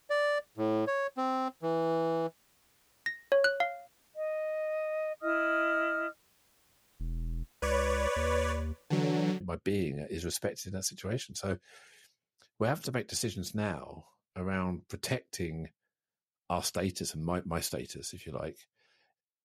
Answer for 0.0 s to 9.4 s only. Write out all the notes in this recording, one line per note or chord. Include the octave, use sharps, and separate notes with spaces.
D5
A2
C#5
C4
E3
A#6
C#5
F#6
F5
D#5
E4 D#5 D#6 F6
E1
C#2 B4 C#5 D5
D#2
D3 E3 F#3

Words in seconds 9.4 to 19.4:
my being is respected in that situation. So we have to make decisions now around protecting our status and my, my status, if you like,